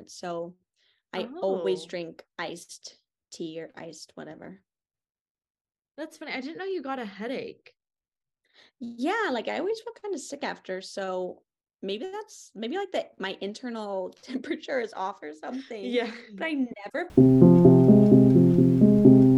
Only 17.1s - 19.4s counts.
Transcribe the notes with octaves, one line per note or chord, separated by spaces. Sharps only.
C3
F3
C3
G#3
C3
F3
C3
G#3
C3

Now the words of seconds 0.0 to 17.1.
it. So I oh. always drink iced tea or iced whatever. That's funny. I didn't know you got a headache. Yeah, like I always feel kind of sick after. So maybe that's maybe like that my internal temperature is off or something. Yeah. But I never